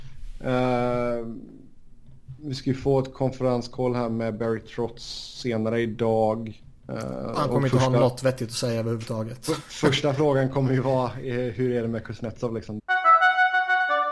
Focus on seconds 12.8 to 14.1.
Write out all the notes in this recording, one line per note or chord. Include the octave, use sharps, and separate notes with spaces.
F#5
E5
F#5
F#5
F#5
F#5
F#5
D5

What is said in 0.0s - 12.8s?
Uh, vi ska ju få ett konferenskoll här med Barry Trotz senare idag. Uh, Han kommer inte första, ha något vettigt att säga överhuvudtaget. Första frågan kommer ju vara hur är det med Kuznetsov liksom.